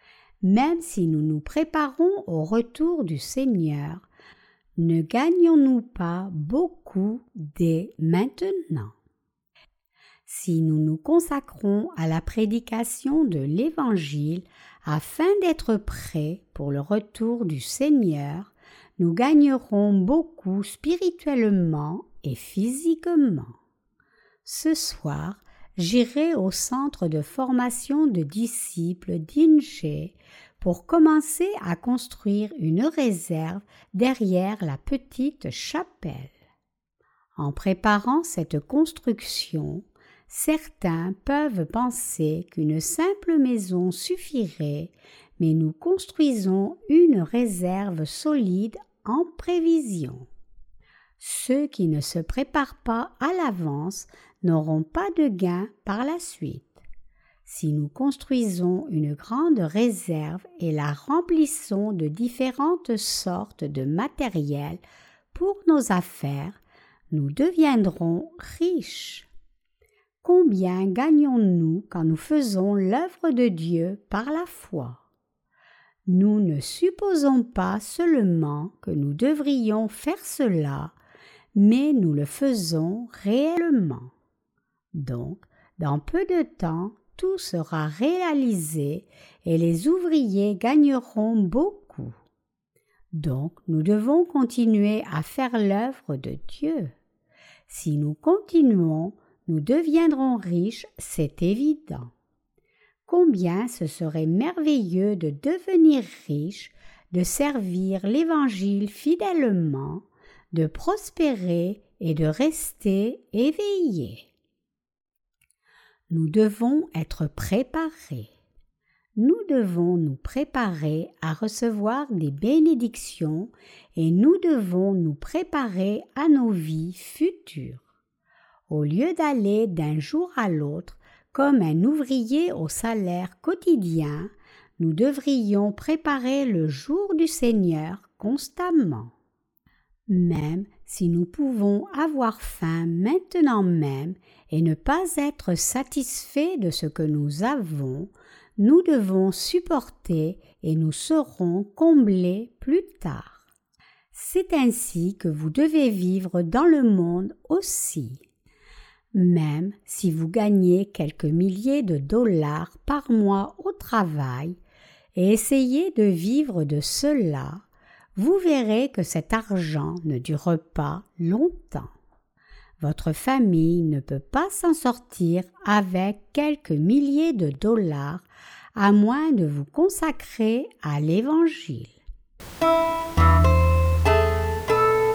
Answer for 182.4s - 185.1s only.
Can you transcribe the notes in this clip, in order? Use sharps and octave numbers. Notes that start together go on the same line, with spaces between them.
E4
E2 G2 E3
C5
A3 G#4 A5
B2 A4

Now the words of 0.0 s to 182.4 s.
Même si nous nous préparons au retour du Seigneur, ne gagnons-nous pas beaucoup dès maintenant? Si nous nous consacrons à la prédication de l'Évangile afin d'être prêts pour le retour du Seigneur, nous gagnerons beaucoup spirituellement et physiquement. Ce soir, j'irai au centre de formation de disciples d'Inche pour commencer à construire une réserve derrière la petite chapelle. En préparant cette construction, certains peuvent penser qu'une simple maison suffirait, mais nous construisons une réserve solide en prévision. Ceux qui ne se préparent pas à l'avance n'auront pas de gain par la suite. Si nous construisons une grande réserve et la remplissons de différentes sortes de matériel pour nos affaires, nous deviendrons riches. Combien gagnons-nous quand nous faisons l'œuvre de Dieu par la foi? Nous ne supposons pas seulement que nous devrions faire cela, mais nous le faisons réellement. Donc, dans peu de temps, tout sera réalisé et les ouvriers gagneront beaucoup. Donc, nous devons continuer à faire l'œuvre de Dieu. Si nous continuons, nous deviendrons riches, c'est évident. Combien ce serait merveilleux de devenir riche, de servir l'Évangile fidèlement, de prospérer et de rester éveillé. Nous devons être préparés. Nous devons nous préparer à recevoir des bénédictions et nous devons nous préparer à nos vies futures. Au lieu d'aller d'un jour à l'autre comme un ouvrier au salaire quotidien, nous devrions préparer le jour du Seigneur constamment. Même si nous pouvons avoir faim maintenant même et ne pas être satisfaits de ce que nous avons, nous devons supporter et nous serons comblés plus tard. C'est ainsi que vous devez vivre dans le monde aussi. Même si vous gagnez quelques milliers de dollars par mois au travail et essayez de vivre de cela, vous verrez que cet argent ne dure pas longtemps. Votre famille ne peut pas s'en sortir avec quelques milliers de dollars à moins de vous consacrer à l'Évangile.